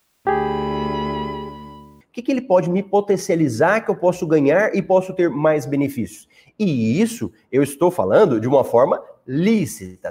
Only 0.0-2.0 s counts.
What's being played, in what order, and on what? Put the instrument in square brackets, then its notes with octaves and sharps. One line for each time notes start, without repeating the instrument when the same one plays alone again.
[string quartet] D2 B5 [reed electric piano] G4 G#4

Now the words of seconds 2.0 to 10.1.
Que, que ele pode me potencializar que eu posso ganhar e posso ter mais benefícios? E isso eu estou falando de uma forma lícita.